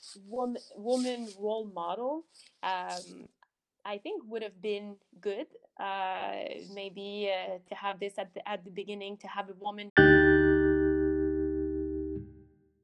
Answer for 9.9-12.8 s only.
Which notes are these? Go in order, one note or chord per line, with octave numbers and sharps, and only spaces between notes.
D2 D#4 G4 F#6 G6 A6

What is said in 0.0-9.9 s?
woman woman role model um, I think would have been good. Uh, maybe uh, to have this at the at the beginning, to have a woman